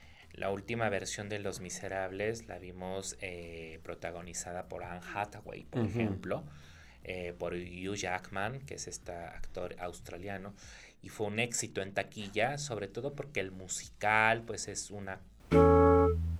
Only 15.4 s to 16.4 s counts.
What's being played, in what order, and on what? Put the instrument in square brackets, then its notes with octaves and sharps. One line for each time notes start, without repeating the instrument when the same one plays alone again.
[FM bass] E2 [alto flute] C#4 [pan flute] A4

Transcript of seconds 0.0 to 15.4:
La última versión de Los Miserables la vimos eh, protagonizada por Anne Hathaway, por ejemplo. Eh, por Hugh Jackman, que es este actor australiano, y fue un éxito en taquilla, sobre todo porque el musical pues es una